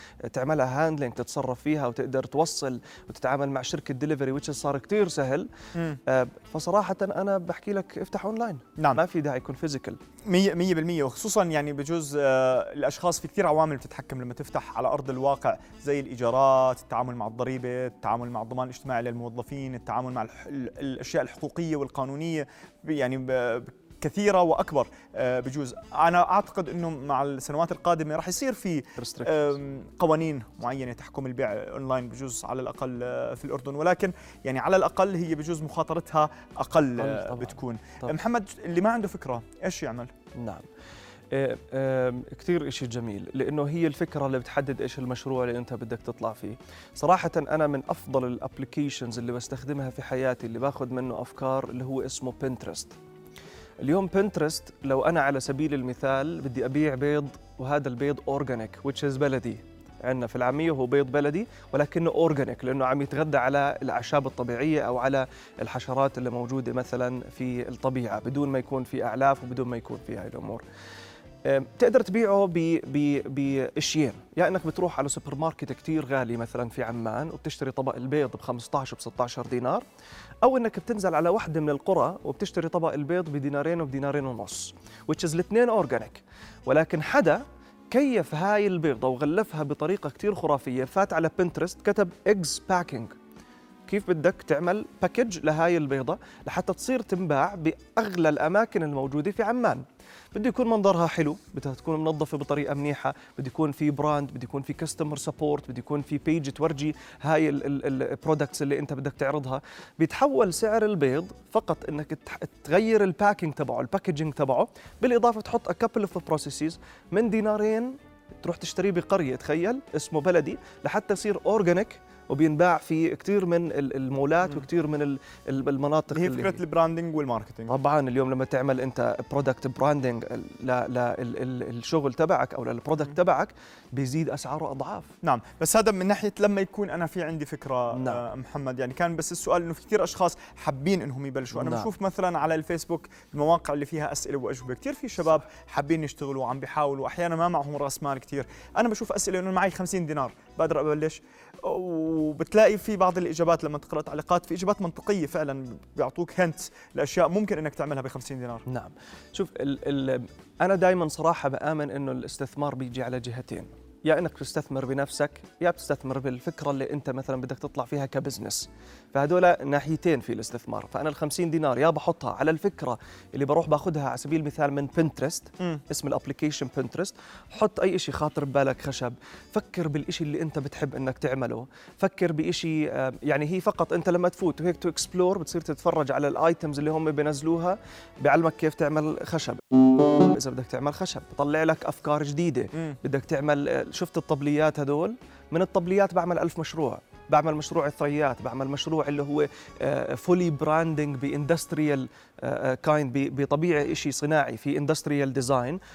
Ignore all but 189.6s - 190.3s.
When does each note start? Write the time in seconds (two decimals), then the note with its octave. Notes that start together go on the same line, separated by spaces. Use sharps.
189.72 C3
189.98 D3
190.20 F#3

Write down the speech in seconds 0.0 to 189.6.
تعملها handling تتصرف فيها وتقدر توصل وتتعامل مع شركة delivery which صار كتير سهل. آه، فصراحة أنا بحكي لك افتح اونلاين نعم. ما في داعي يكون physical مية مية بالمية. وخصوصا يعني بجوز آه، الأشخاص في كثير عوامل بتتحكم لما تفتح على أرض الواقع زي الإيجارات التعامل مع الضريبة التعامل مع الضمان الاجتماعي للموظفين التعامل مع الح- ال- الأشياء الحقوقية والقانونية. ب- يعني كثيرة وأكبر. آه، بجوز أنا أعتقد أنه مع السنوات القادمة راح يصير في قوانين معينة تحكم البيع أونلاين بجوز على الأقل آه، في الأردن. ولكن يعني على الأقل هي بجوز مخاطرتها أقل آه، طبعاً. بتكون. طبعاً. محمد اللي ما عنده فكرة إيش يعمل؟ نعم. كثير إشي جميل لأنه هي الفكرة اللي بتحدد إيش المشروع اللي أنت بدك تطلع فيه. صراحة أنا من أفضل ال applications اللي بستخدمها في حياتي اللي باخذ منه أفكار اللي هو اسمه Pinterest اليوم Pinterest لو أنا على سبيل المثال بدي أبيع بيض وهذا البيض organic which is بلدي. عندنا في العامية هو بيض بلدي ولكنه organic لأنه عم يتغذى على الأعشاب الطبيعية أو على الحشرات اللي موجودة مثلا في الطبيعة بدون ما يكون في أعلاف وبدون ما يكون في هاي الأمور. أم، تقدر تبيعه ب- ب- بإشيين يا إنك بتروح على سوبر ماركت كتير غالي مثلا في عمان وبتشتري طبق البيض ب 15 ب 16 دينار أو إنك بتنزل على وحدة من القرى وبتشتري طبق البيض بدينارين وبدينارين ونص is الاثنين organic ولكن حدا كيف هاي البيضة وغلفها بطريقة كتير خرافية؟ فات على Pinterest كتب eggs packing. كيف بدك تعمل package لهاي البيضة لحتى تصير تنباع بأغلى الأماكن الموجودة في عمان. بده يكون منظرها حلو بدها تكون منظفة بطريقة منيحة بده يكون في brand بده يكون في customer support بده يكون في page تورجي هاي ال products اللي أنت بدك تعرضها. بيتحول سعر البيض فقط إنك تغير ال packing تبعه ال packaging تبعه. بالإضافة تحط couple of processes من دينارين تروح تشتريه بقرية تخيل اسمه بلدي لحتى يصير organic وبينباع في كثير من ال- المولات. وكثير من ال- ال- المناطق هي فكرة ال branding وال marketing. طبعا اليوم لما تعمل أنت product branding للشغل تبعك أو لل product تبعك بيزيد أسعاره أضعاف. نعم بس هذا من ناحية لما يكون أنا في عندي فكرة نعم. آه محمد يعني كان بس السؤال إنه في كثير أشخاص حابين إنهم يبلشوا. أنا نعم. بشوف مثلا على الفيسبوك المواقع اللي فيها أسئلة وأجوبة. كثير في شباب حابين يشتغلوا وعم بيحاولوا أحيانا ما معهم رأس مال كثير أنا بشوف أسئلة إنه معي 50 دينار بقدر أبلش. وبتلاقي في بعض الإجابات لما تقرأ تعليقات في إجابات منطقية فعلا بيعطوك هنت لأشياء ممكن إنك تعملها ب 50 دينار. نعم. شوف ال ال أنا دائما صراحة بآمن إنه الاستثمار بيجي على جهتين. يا إنك تستثمر بنفسك يا بتستثمر بالفكرة اللي أنت مثلا بدك تطلع فيها ك business. فهدول ناحيتين في الاستثمار. فأنا ال 50 دينار يا بحطها على الفكرة اللي بروح باخذها على سبيل المثال من Pinterest. اسم ال application Pinterest حط أي شيء خاطر ببالك خشب. فكر بالشيء اللي أنت بتحب إنك تعمله. فكر بشيء يعني هي فقط أنت لما تفوت وهيك to explore بتصير تتفرج على ال items اللي هم بينزلوها بيعلمك كيف تعمل خشب.